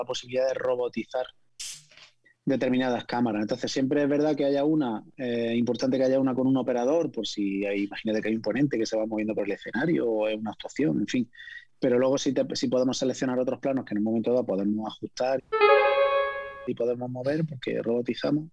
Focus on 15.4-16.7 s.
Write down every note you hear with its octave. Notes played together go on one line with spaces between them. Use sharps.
A4
G#4
C#5
C5
C#5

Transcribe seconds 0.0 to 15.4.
posibilidad de robotizar determinadas cámaras. Entonces siempre es verdad que haya una, eh, importante que haya una con un operador, por si hay, imagínate que hay un ponente que se va moviendo por el escenario o es una actuación, en fin. Pero luego si, si podemos seleccionar otros planos que en un momento dado podemos ajustar